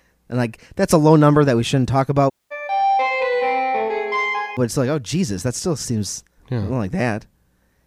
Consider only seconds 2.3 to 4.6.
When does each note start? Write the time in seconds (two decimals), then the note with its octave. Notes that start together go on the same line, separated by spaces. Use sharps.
2.51 D5
2.69 G5
2.99 C5
3.22 B4
3.42 C4
3.74 A3
3.90 G#4
4.12 C6
4.34 G#5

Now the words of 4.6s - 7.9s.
But it's like, oh Jesus, that still seems Yeah. not like that.